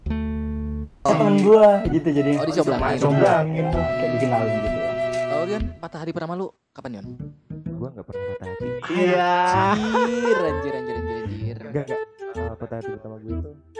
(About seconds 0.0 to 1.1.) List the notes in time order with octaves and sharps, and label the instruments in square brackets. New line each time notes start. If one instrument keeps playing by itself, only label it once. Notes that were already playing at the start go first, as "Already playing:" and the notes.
[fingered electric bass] D2 A3